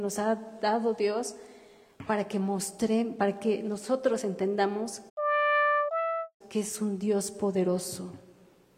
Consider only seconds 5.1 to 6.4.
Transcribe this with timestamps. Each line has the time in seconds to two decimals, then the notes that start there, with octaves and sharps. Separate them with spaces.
5.18 D5
5.91 E5